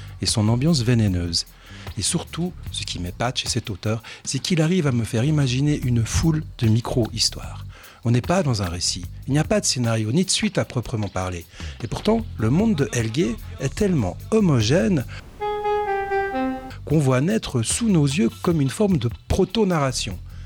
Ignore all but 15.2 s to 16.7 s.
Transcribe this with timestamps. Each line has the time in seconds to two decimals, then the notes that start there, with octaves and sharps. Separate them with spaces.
15.41 G#4
15.64 G#4
15.87 G4
16.11 G4
16.33 C4